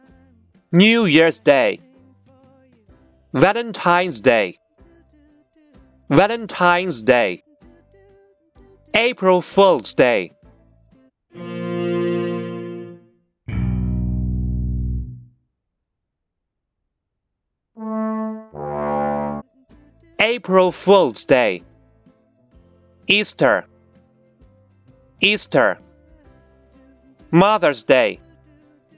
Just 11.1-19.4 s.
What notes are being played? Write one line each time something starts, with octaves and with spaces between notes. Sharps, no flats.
A#2 F3 F4
B1 G#2
A3
D2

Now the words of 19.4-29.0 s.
April Fool's Day. Easter. Easter. Mother's Day.